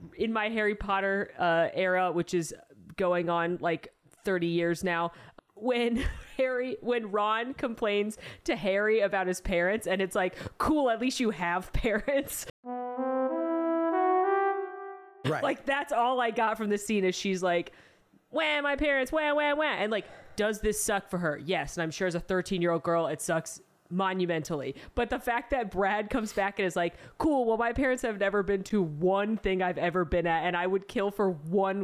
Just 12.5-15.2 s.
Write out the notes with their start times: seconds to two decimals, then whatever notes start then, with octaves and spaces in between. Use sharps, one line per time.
12.66 B3
12.97 C4
13.29 E4
13.92 F#4
14.24 G4